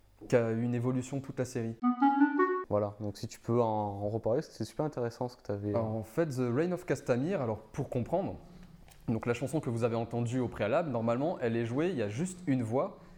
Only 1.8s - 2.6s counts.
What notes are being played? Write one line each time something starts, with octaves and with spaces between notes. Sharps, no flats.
B3
C#4
D4
F#4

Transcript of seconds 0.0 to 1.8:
qui a eu une évolution toute la série.